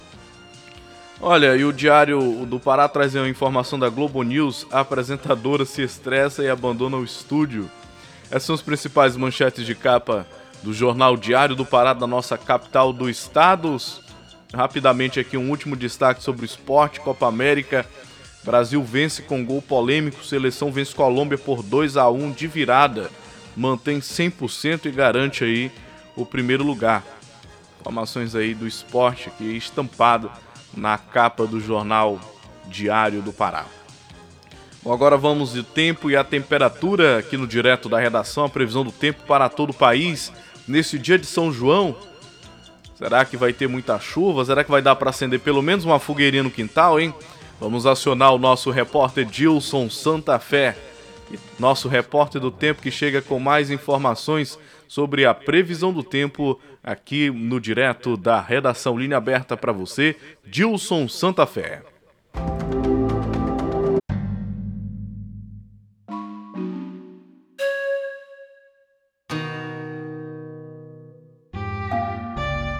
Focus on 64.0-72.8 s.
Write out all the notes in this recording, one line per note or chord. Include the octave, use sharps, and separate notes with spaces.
G1 G#2 F#3 G3
G#3 D#4 B5 C#6
F#3 A#3 C#4 D#4 F#4
C4
C#5
B2 D#3
F2 G#2 G4
A#2 F5 G5 G#5 D6
G1 C#2 C#3 D5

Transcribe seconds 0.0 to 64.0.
Olha, e o Diário do Pará traz uma informação da Globo News. A apresentadora se estressa e abandona o estúdio. Essas são as principais manchetes de capa do jornal Diário do Pará, da nossa capital do estado. Rapidamente aqui um último destaque sobre o esporte, Copa América. Brasil vence com gol polêmico, seleção vence Colômbia por 2 a 1 de virada. Mantém 100% e garante aí o primeiro lugar. Informações aí do esporte aqui estampado na capa do jornal Diário do Pará. Bom, agora vamos de tempo e a temperatura aqui no direto da redação, a previsão do tempo para todo o país nesse dia de São João. Será que vai ter muita chuva? Será que vai dar para acender pelo menos uma fogueirinha no quintal, hein? Vamos acionar o nosso repórter Dilson Santa Fé, nosso repórter do tempo que chega com mais informações sobre a previsão do tempo aqui no direto da redação linha aberta para você, Dilson Santa Fé.